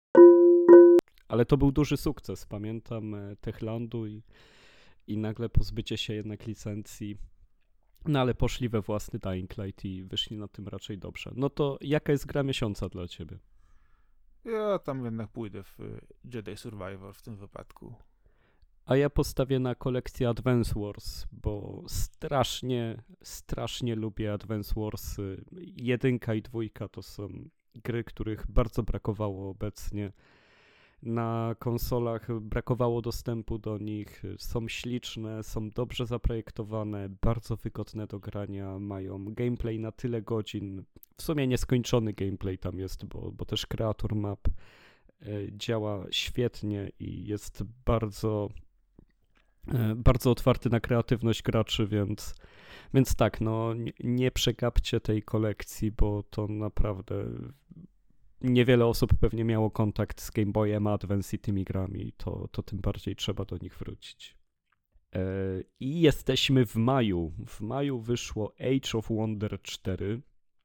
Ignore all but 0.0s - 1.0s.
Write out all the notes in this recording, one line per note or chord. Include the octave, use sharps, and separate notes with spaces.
F4 C5
F4 C5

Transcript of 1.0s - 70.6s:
ale to był duży sukces. Pamiętam e, Techlandu i, i nagle pozbycie się jednak licencji. No ale poszli we własny Dying Light i wyszli na tym raczej dobrze. No to jaka jest gra miesiąca dla ciebie? Ja tam jednak pójdę w Jedi Survivor w tym wypadku. A ja postawię na kolekcję Advance Wars, bo strasznie, strasznie lubię Advance Wars. Jedynka i dwójka to są gry, których bardzo brakowało obecnie. Na konsolach brakowało dostępu do nich. Są śliczne, są dobrze zaprojektowane, bardzo wygodne do grania, mają gameplay na tyle godzin. W sumie nieskończony gameplay tam jest, bo, bo też kreator map e, działa świetnie i jest bardzo E, bardzo otwarty na kreatywność graczy, więc, więc tak, no nie, nie przegapcie tej kolekcji, bo to naprawdę niewiele osób pewnie miało kontakt z Game Boyem Advance i tymi grami, to, to tym bardziej trzeba do nich wrócić. E, I jesteśmy w maju. W maju wyszło Age of Wonder 4,